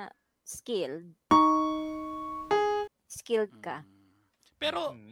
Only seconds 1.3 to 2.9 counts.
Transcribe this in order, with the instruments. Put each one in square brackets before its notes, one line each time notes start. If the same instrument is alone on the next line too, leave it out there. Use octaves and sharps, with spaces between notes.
[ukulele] D#4 [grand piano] C#6
[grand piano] G#4